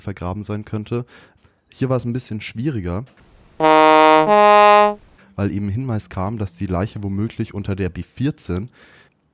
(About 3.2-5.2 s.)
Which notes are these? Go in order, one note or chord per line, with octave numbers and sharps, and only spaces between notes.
D#3
G#3